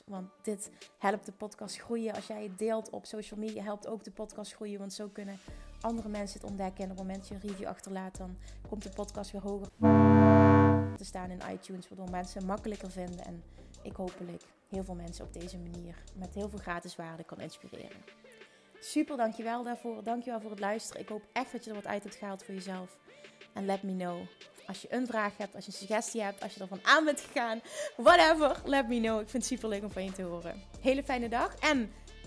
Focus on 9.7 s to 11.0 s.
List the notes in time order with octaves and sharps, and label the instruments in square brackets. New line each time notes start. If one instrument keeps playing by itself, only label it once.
[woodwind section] G2 C3 A3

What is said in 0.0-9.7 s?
Want dit helpt de podcast groeien. Als jij het deelt op social media, helpt ook de podcast groeien. Want zo kunnen andere mensen het ontdekken. En op het moment dat je een review achterlaat, dan komt de podcast weer hoger